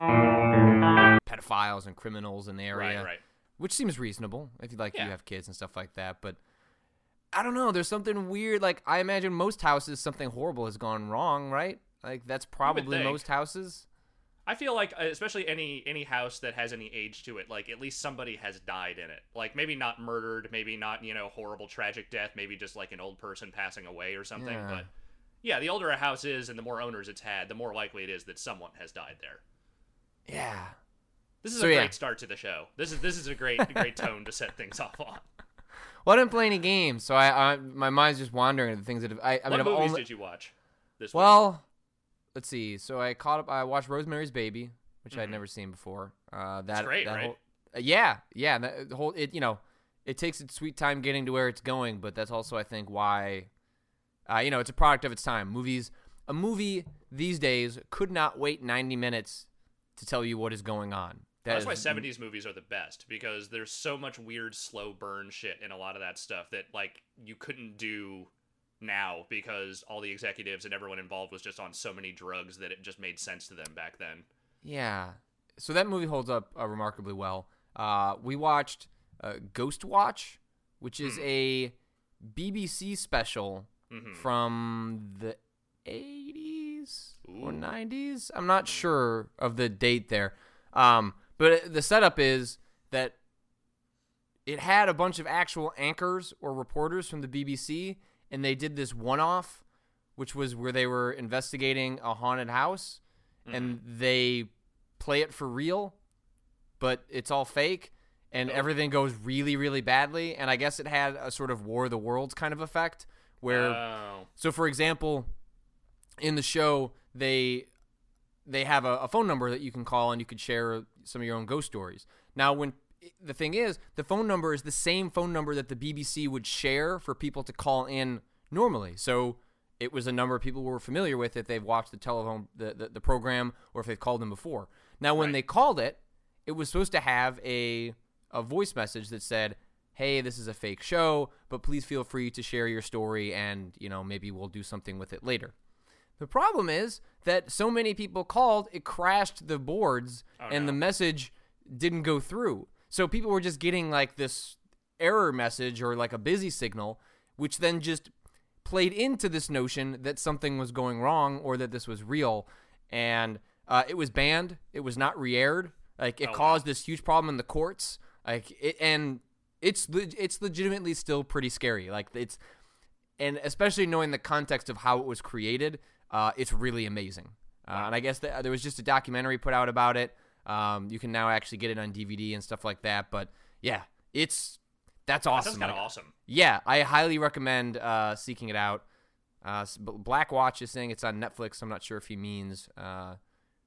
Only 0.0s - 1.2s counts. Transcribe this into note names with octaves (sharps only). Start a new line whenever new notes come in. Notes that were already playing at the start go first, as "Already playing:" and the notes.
Already playing: E3
A#2
A#2
A#2
A2
A2
E3
A2 G4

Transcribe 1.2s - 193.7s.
pedophiles and criminals in the area, Right, right. which seems reasonable if you like Yeah. you have kids and stuff like that. But I don't know. There's something weird. Like I imagine most houses, something horrible has gone wrong, right? Like that's probably most houses. I feel like, uh, especially any any house that has any age to it, like at least somebody has died in it. Like maybe not murdered, maybe not you know horrible tragic death, maybe just like an old person passing away or something. Yeah. But yeah, the older a house is and the more owners it's had, the more likely it is that someone has died there. Yeah. This is So, a yeah. great start to the show. This is this is a great great tone to set things off on. Well, I didn't play any games, so I, I my mind's just wandering to the things that have, I. I what mean, I've movies only, did you watch? This week? Well, let's see. So I caught up. I watched Rosemary's Baby, which I'd Mhm. never seen before. Uh, that great, that right? Whole, uh, yeah, yeah. That the whole it you know it takes its sweet time getting to where it's going, but that's also I think why, uh, you know, it's a product of its time. Movies, a movie these days could not wait ninety minutes to tell you what is going on. That That's why 70s movies are the best because there's so much weird slow burn shit in a lot of that stuff that like you couldn't do now because all the executives and everyone involved was just on so many drugs that it just made sense to them back then. Yeah. So that movie holds up uh, remarkably well. Uh, we watched uh, Ghost Watch, which is a BBC special Mhm. from the 80s or 90s. I'm not sure of the date there. Um, but the setup is that it had a bunch of actual anchors or reporters from the BBC, and they did this one off, which was where they were investigating a haunted house, and they play it for real, but it's all fake, and Oh. everything goes really, really badly. And I guess it had a sort of War of the Worlds kind of effect, where Oh. so, for example, in the show, they they have a, a phone number that you can call and you could share some of your own ghost stories. Now, when the thing is, the phone number is the same phone number that the BBC would share for people to call in normally. So it was a number people were familiar with if they've watched the telephone the, the, the program or if they've called them before. Now, when Right. they called it, it was supposed to have a a voice message that said, "Hey, this is a fake show, but please feel free to share your story and, you know, maybe we'll do something with it later." The problem is that so many people called, it crashed the boards and no. the message didn't go through. So people were just getting like this error message or like a busy signal, which then just played into this notion that something was going wrong or that this was real. And uh, it was banned. It was not re-aired. Like it Oh, wow. caused this huge problem in the courts. Like it, and it's le- it's legitimately still pretty scary. Like it's and especially knowing the context of how it was created, uh, it's really amazing. Uh, and I guess that there was just a documentary put out about it. Um, you can now actually get it on DVD and stuff like that. But yeah, it's that's awesome. sounds kind of Like, awesome. yeah, I highly recommend uh, seeking it out. Uh, Black Watch is saying it's on Netflix. I'm not sure if he means uh,